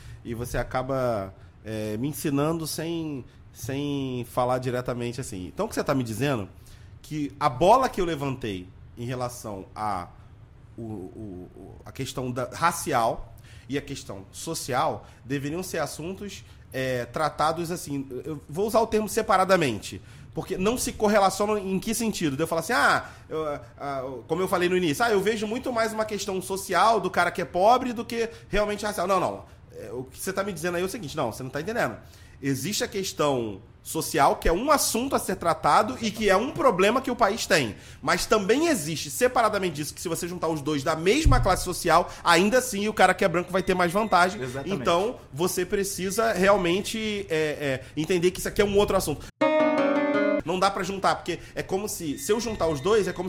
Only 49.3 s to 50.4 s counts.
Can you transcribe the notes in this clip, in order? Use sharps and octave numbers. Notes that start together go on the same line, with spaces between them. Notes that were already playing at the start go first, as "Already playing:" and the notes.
C#4 D#4 C#5
B3 D4 D5
G3 C#4 C#5
D4
G#3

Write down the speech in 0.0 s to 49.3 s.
e, e você acaba é, me ensinando sem, sem falar diretamente assim. Então o que você tá me dizendo que a bola que eu levantei em relação o, o- o- a questão da, racial e a questão social deveriam ser assuntos é, tratados assim. Eu vou usar o termo separadamente. Porque não se correlacionam em que sentido? De eu falar assim, ah, eu, ah, como eu falei no início, ah, eu vejo muito mais uma questão social do cara que é pobre do que realmente racial. Não, não. É, O que você está me dizendo aí é o seguinte, não, você não está entendendo. Existe a questão social, que é um assunto a ser tratado e que é um problema que o país tem. Mas também existe, separadamente disso, que se você juntar os dois da mesma classe social, ainda assim o cara que é branco vai ter mais vantagem. Exatamente. Então, você precisa realmente é, é, entender que isso aqui é um outro assunto.